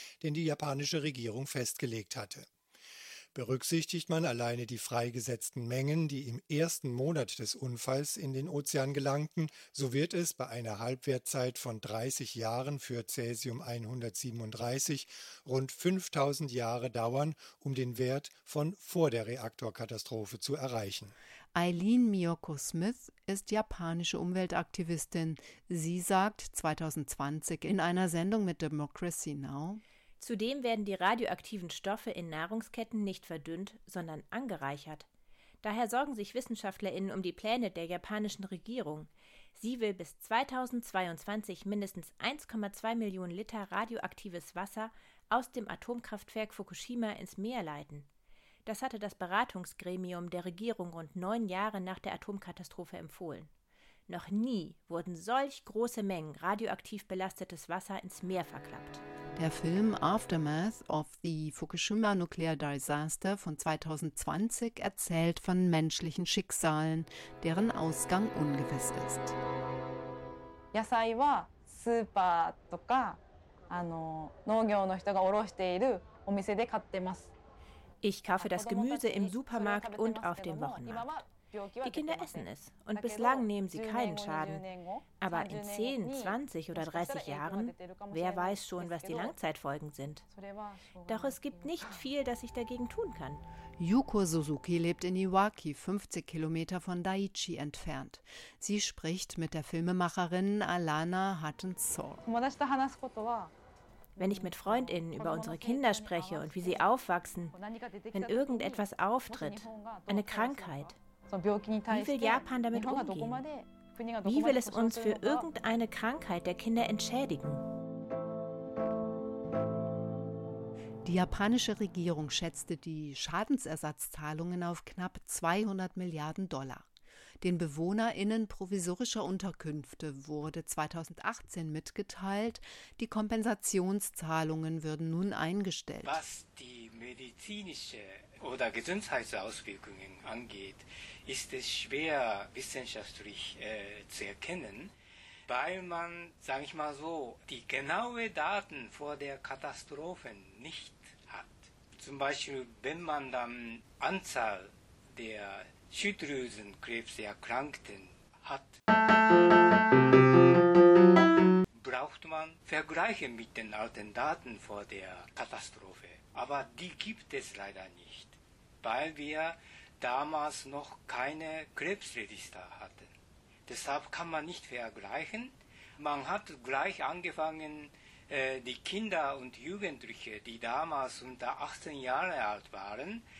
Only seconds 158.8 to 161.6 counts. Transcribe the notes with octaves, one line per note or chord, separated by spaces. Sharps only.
A3
A3
F3
A3
A3
C3
C3
F3
F3
F3
F#3
E4
F#3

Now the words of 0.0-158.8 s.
den die japanische Regierung festgelegt hatte. Berücksichtigt man alleine die freigesetzten Mengen, die im ersten Monat des Unfalls in den Ozean gelangten, so wird es bei einer Halbwertzeit von 30 Jahren für Cäsium 137 rund 5000 Jahre dauern, um den Wert von vor der Reaktorkatastrophe zu erreichen. Eileen Miyoko Smith ist japanische Umweltaktivistin. Sie sagt 2020 in einer Sendung mit Democracy Now! Zudem werden die radioaktiven Stoffe in Nahrungsketten nicht verdünnt, sondern angereichert. Daher sorgen sich WissenschaftlerInnen um die Pläne der japanischen Regierung. Sie will bis 2022 mindestens 1,2 Millionen Liter radioaktives Wasser aus dem Atomkraftwerk Fukushima ins Meer leiten. Das hatte das Beratungsgremium der Regierung rund neun Jahre nach der Atomkatastrophe empfohlen. Noch nie wurden solch große Mengen radioaktiv belastetes Wasser ins Meer verklappt. Der Film Aftermath of the Fukushima Nuclear Disaster von 2020 erzählt von menschlichen Schicksalen, deren Ausgang ungewiss ist. Ich kaufe das Gemüse im Supermarkt und auf dem Wochenmarkt. Die Kinder essen es. Und bislang nehmen sie keinen Schaden. Aber in 10, 20 oder 30 Jahren, wer weiß schon, was die Langzeitfolgen sind. Doch es gibt nicht viel, das ich dagegen tun kann. Yuko Suzuki lebt in Iwaki, 50 Kilometer von Daiichi entfernt. Sie spricht mit der Filmemacherin Alana Hutton-Saul. Wenn ich mit Freundinnen über unsere Kinder spreche und wie sie aufwachsen, wenn irgendetwas auftritt, eine Krankheit, wie will Japan damit umgehen? Wie will es uns für irgendeine Krankheit der Kinder entschädigen? Die japanische Regierung schätzte die Schadensersatzzahlungen auf knapp 200 Milliarden Dollar. Den BewohnerInnen provisorischer Unterkünfte wurde 2018 mitgeteilt, die Kompensationszahlungen würden nun eingestellt. Was die medizinische oder Gesundheitsauswirkungen angeht, ist es schwer wissenschaftlich äh, zu erkennen, weil man, sage ich mal so, die genaue Daten vor der Katastrophe nicht hat. Zum Beispiel, wenn man dann Anzahl der Schilddrüsenkrebserkrankten hat,